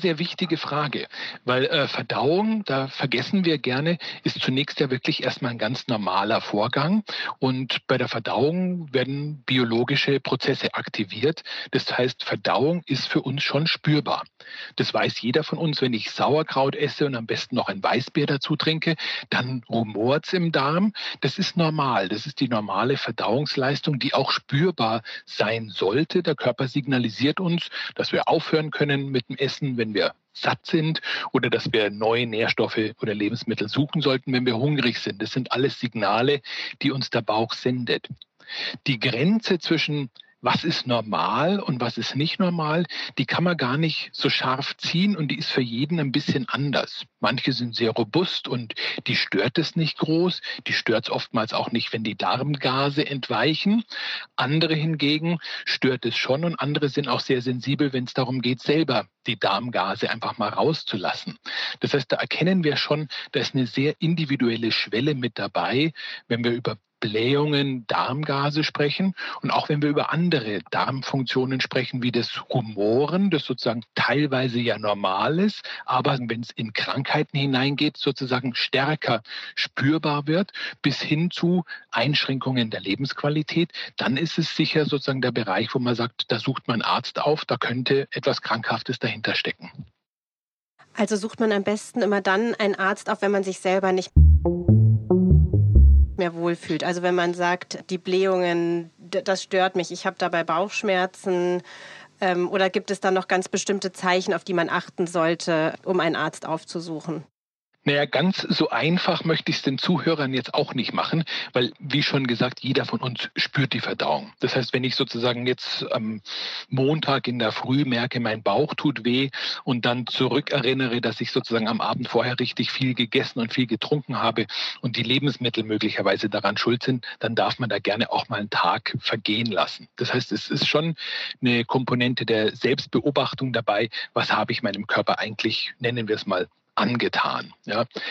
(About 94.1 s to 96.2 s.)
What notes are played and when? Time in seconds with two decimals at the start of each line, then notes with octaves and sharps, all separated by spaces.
94.16 D#2
94.45 F3
94.68 A2
95.10 F#3
95.30 D#2
95.53 G#2
95.75 C#2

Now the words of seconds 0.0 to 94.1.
sehr wichtige Frage, weil äh, Verdauung, da vergessen wir gerne, ist zunächst ja wirklich erstmal ein ganz normaler Vorgang. Und bei der Verdauung werden biologische Prozesse aktiviert. Das heißt, Verdauung ist für uns schon spürbar. Das weiß jeder von uns, wenn ich Sauerkraut esse und am besten noch ein Weißbier dazu trinke, dann rumort's im Darm. Das ist normal. Das ist die normale Verdauungsleistung, die auch spürbar sein sollte. Der Körper signalisiert uns, dass wir aufhören können können mit dem Essen, wenn wir satt sind oder dass wir neue Nährstoffe oder Lebensmittel suchen sollten, wenn wir hungrig sind. Das sind alles Signale, die uns der Bauch sendet. Die Grenze zwischen was ist normal und was ist nicht normal, die kann man gar nicht so scharf ziehen und die ist für jeden ein bisschen anders. Manche sind sehr robust und die stört es nicht groß. Die stört es oftmals auch nicht, wenn die Darmgase entweichen. Andere hingegen stört es schon und andere sind auch sehr sensibel, wenn es darum geht, selber die Darmgase einfach mal rauszulassen. Das heißt, da erkennen wir schon, da ist eine sehr individuelle Schwelle mit dabei, wenn wir über Blähungen, Darmgase sprechen und auch wenn wir über andere Darmfunktionen sprechen, wie das Humoren, das sozusagen teilweise ja normal ist, aber wenn es in Krankheiten hineingeht, sozusagen stärker spürbar wird, bis hin zu Einschränkungen der Lebensqualität, dann ist es sicher sozusagen der Bereich, wo man sagt, da sucht man Arzt auf, da könnte etwas Krankhaftes dahinter stecken. Also sucht man am besten immer dann einen Arzt auf, wenn man sich selber nicht